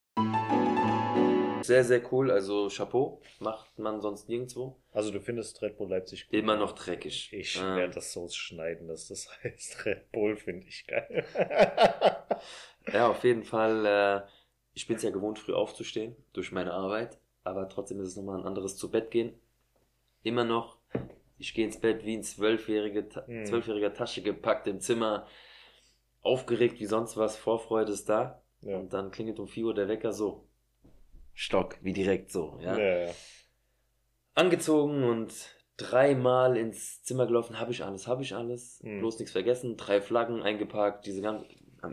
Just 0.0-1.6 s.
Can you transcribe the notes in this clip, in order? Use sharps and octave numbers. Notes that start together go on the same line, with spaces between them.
A2 B5
A5
F#3 B3 D4 G#5
G#5
A5
A2
G#5
F#3 B3 D4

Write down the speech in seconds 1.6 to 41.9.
sehr, sehr cool. Also Chapeau. Macht man sonst nirgendwo. Also du findest Red Bull Leipzig gut? Immer noch dreckig. Ich Ähm, werde das so schneiden, dass das heißt Red Bull, finde ich geil. Ja, auf jeden Fall. Äh, ich bin es ja gewohnt, früh aufzustehen durch meine Arbeit, aber trotzdem ist es nochmal ein anderes zu Bett gehen. Immer noch. Ich gehe ins Bett wie ein zwölfjährige, Mhm. zwölfjähriger Tasche gepackt im Zimmer, aufgeregt wie sonst was, Vorfreude ist da. Ja. Und dann klingelt um 4 Uhr der Wecker so. Stock, wie direkt so, ja. Ja. Angezogen und dreimal ins Zimmer gelaufen, habe ich alles, habe ich alles, Mhm. bloß nichts vergessen, drei Flaggen eingepackt, diese ganze, am